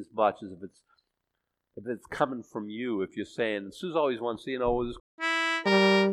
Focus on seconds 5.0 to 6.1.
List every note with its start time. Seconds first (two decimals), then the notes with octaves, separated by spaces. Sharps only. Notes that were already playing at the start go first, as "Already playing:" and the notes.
5.21 E4
5.66 G3 A#4